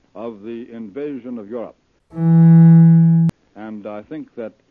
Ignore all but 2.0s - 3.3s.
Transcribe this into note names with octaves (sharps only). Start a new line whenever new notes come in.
E3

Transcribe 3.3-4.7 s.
And I think that